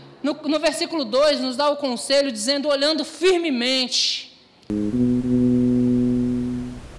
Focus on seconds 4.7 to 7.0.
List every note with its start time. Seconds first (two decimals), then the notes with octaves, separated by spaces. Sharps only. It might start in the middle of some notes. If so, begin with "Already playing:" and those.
Already playing: G#2
4.93 B2
5.24 B2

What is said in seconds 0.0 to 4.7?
No, no versículo 2 nos dá o conselho dizendo: olhando firmemente.